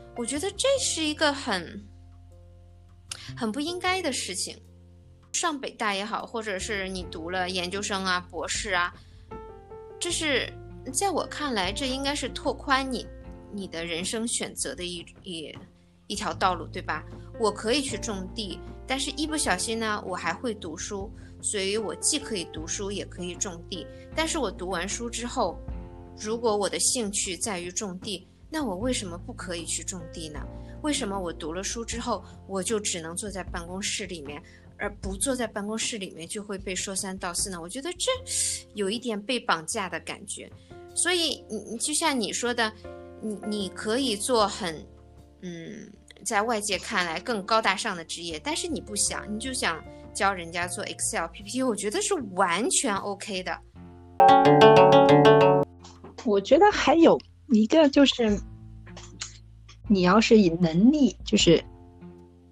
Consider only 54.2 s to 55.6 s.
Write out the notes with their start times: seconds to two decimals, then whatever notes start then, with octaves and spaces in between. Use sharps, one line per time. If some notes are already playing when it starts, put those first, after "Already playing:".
Already playing: F#3 A3 G5
54.28 C#4
54.45 D3
54.61 A3
54.76 F#3
54.92 C#4
55.09 D3
55.25 A3
55.41 F#3